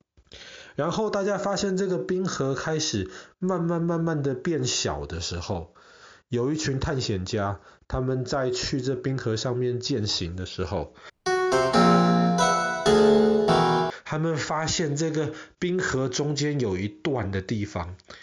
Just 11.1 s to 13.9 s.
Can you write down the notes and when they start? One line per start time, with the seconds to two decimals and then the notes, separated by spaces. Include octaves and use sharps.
11.26 F#4
11.52 C3 C5
11.74 A#1 A#2 C4
12.38 B4 E5 F#5
12.86 D2 G#4 G#5 A5
13.48 B2 D#3 E3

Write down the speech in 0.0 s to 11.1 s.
然后大家发现这个冰河开始慢慢慢慢的变小的时候，有一群探险家，他们在去这冰河上面健行的时候，